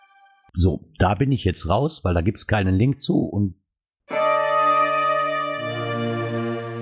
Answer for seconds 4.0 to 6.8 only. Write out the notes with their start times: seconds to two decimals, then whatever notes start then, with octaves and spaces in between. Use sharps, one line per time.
4.11 D3 D4 D5 D#5
5.56 A#2 A#3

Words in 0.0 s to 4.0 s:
So, da bin ich jetzt raus, weil da gibt's keinen Link zu und